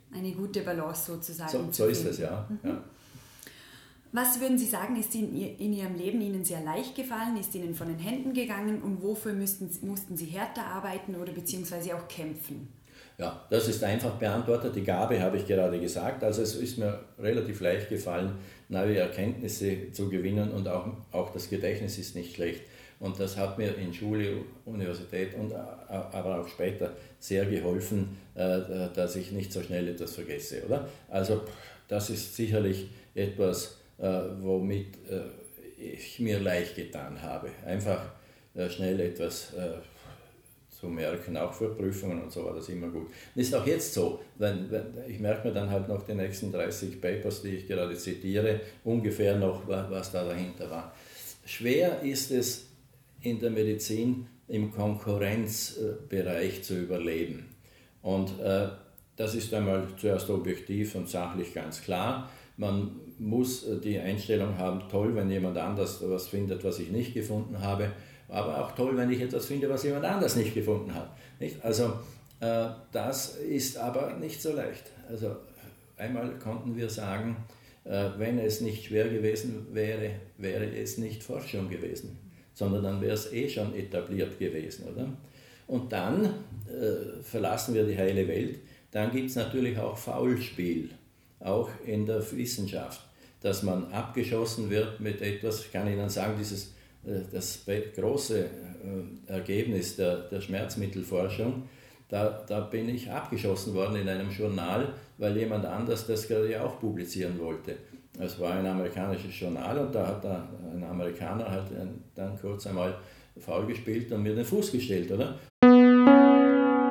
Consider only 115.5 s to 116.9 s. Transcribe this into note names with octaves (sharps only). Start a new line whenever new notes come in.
B3
C#4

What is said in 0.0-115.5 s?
Eine gute Balance sozusagen. So, so ist es, ja. Mhm. ja. Was würden Sie sagen, ist in, in, Ihrem Leben Ihnen sehr leicht gefallen, ist Ihnen von den Händen gegangen und wofür müssten, mussten Sie härter arbeiten oder beziehungsweise auch kämpfen? Ja, das ist einfach beantwortet. Die Gabe habe ich gerade gesagt. Also es ist mir relativ leicht gefallen, neue Erkenntnisse zu gewinnen und auch, auch das Gedächtnis ist nicht schlecht. Und das hat mir in Schule, Universität und aber auch später sehr geholfen, äh, dass ich nicht so schnell etwas vergesse, oder? Also das ist sicherlich etwas, äh, womit äh, ich mir leicht getan habe. Einfach schnell etwas zu merken, auch für Prüfungen und so war das immer gut. Und ist auch jetzt so, wenn, wenn, ich merke mir dann halt noch die nächsten 30 Papers, die ich gerade zitiere, ungefähr noch, was da dahinter war. Schwer ist es, in der Medizin im Konkurrenzbereich zu überleben. Und äh, das ist einmal zuerst objektiv und sachlich ganz klar. Man muss äh, die Einstellung haben, toll, wenn jemand anders etwas findet, was ich nicht gefunden habe, aber auch toll, wenn ich etwas finde, was jemand anders nicht gefunden hat. Nicht? Also äh, das ist aber nicht so leicht. Also einmal konnten wir sagen, äh, wenn es nicht schwer gewesen wäre, wäre es nicht Forschung gewesen, sondern dann wäre es eh schon etabliert gewesen. Oder? Und dann äh, verlassen wir die heile Welt. Dann gibt es natürlich auch Faulspiel, auch in der Wissenschaft, dass man abgeschossen wird mit etwas, ich kann Ihnen sagen, dieses, äh, das große äh, Ergebnis der, der Schmerzmittelforschung, da, da bin ich abgeschossen worden in einem Journal, weil jemand anders das gerade auch publizieren wollte. Es war ein amerikanisches Journal und da hat ein Amerikaner halt dann kurz einmal faul gespielt und mir den Fuß gestellt, oder?